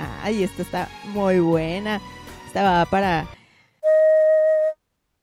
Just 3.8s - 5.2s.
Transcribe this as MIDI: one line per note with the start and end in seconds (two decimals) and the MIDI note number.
3.84 4.69 75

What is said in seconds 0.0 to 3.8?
Ay, esta está muy buena. Estaba para